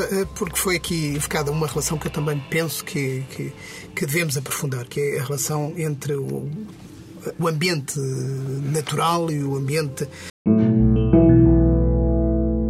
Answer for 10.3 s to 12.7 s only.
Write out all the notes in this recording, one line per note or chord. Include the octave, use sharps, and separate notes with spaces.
A2 F#3
B2
B1
A3
E3 F#3
B2
B1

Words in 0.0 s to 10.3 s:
eh, porque foi aqui evocada uma relação que eu também penso que, que, que devemos aprofundar, que é a relação entre o, o ambiente natural e o ambiente